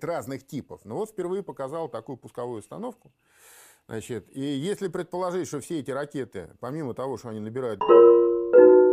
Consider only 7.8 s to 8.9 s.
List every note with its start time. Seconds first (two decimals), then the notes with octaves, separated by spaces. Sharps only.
7.81 B5
7.89 F4 A#4 C#5 C6
8.53 D#4 F#4 B4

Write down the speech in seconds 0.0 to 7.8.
разных типов. Но вот впервые показала такую пусковую установку. Значит, и если предположить, что все эти ракеты, помимо того, что они набирают